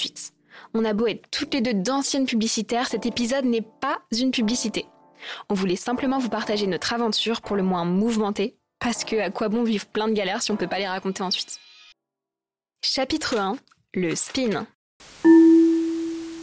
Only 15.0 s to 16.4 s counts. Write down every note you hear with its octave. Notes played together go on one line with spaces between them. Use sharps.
E4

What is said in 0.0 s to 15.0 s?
suite. On a beau être toutes les deux d'anciennes publicitaires, cet épisode n'est pas une publicité. On voulait simplement vous partager notre aventure pour le moins mouvementée, parce que à quoi bon vivre plein de galères si on peut pas les raconter ensuite? Chapitre 1. Le spin.